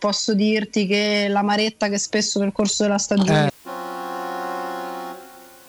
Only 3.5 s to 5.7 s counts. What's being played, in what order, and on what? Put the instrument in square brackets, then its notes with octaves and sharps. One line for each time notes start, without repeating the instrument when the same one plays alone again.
[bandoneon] F#3 C4 C#4 F4 F#4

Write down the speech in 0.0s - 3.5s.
Posso dirti che la maretta che spesso nel corso della stagione eh.